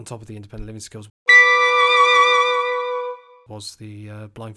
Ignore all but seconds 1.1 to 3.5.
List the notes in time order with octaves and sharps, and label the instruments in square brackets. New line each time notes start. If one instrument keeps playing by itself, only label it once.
[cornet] B4 [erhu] D6 [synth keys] B6